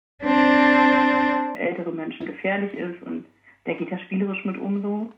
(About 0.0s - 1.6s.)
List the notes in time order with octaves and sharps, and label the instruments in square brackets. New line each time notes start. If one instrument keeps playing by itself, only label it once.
[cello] C4 D4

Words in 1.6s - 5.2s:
ältere Menschen gefährlich ist und der geht da spielerisch mit um so.